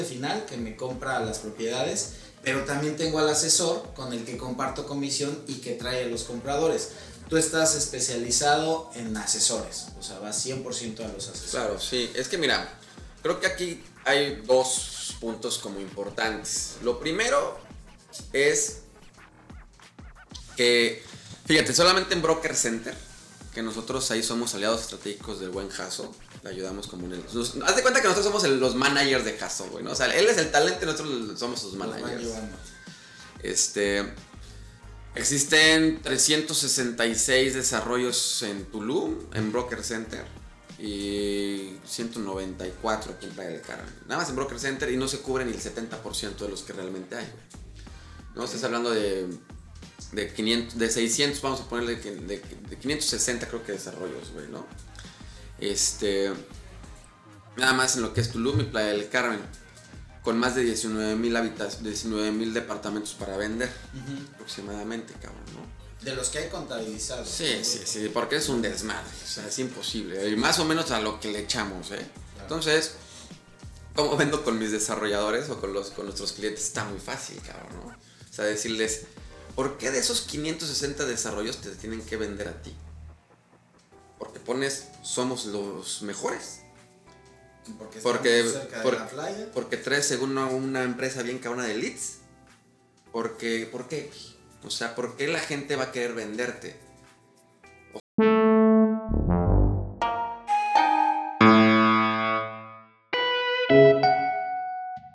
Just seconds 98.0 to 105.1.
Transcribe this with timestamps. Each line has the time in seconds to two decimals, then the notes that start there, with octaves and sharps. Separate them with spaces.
98.18 A3
99.09 D1
99.27 F2
99.46 G1
100.02 A#3
100.48 G#5
100.75 D#4 G5 A5
101.41 A2
103.14 B4
103.70 C#3 E5
104.03 F#5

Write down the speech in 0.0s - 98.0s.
final que me compra las propiedades, pero también tengo al asesor con el que comparto comisión y que trae a los compradores. Tú estás especializado en asesores, o sea, vas 100% a los asesores. Claro, sí. Es que mira, creo que aquí hay dos puntos como importantes. Lo primero es que, fíjate, solamente en Broker Center, que nosotros ahí somos aliados estratégicos del buen Jaso, le ayudamos como en el... nos- haz de cuenta que nosotros somos el- los managers de Jaso, güey, ¿no? O sea, él es el talento y nosotros somos sus managers. Este. Existen 366 desarrollos en Tulum, en Broker Center. Y 194 aquí en Playa del Carmen. Nada más en Broker Center y no se cubre ni el 70% de los que realmente hay, güey. No estás hablando de, de 500, de 600, vamos a ponerle de, de 560 creo que desarrollos, güey, ¿no? Este. Nada más en lo que es Tulum y Playa del Carmen con más de 19 mil hábitats, 19 mil departamentos para vender aproximadamente, cabrón, ¿no? De los que hay contabilizados. Sí, sí, sí, porque es un desmadre, o sea, es imposible, y más o menos a lo que le echamos, ¿eh? Entonces, como vendo con mis desarrolladores o con, los, con nuestros clientes, está muy fácil, cabrón, ¿no? O sea, decirles, ¿por qué de esos 560 desarrollos te tienen que vender a ti? Porque pones, somos los mejores. Porque, Porque, cerca por- de la playa. porque traes según una, una empresa bien cabrona de leads. Porque, ¿Por qué? O sea, ¿por qué la gente va a querer venderte? O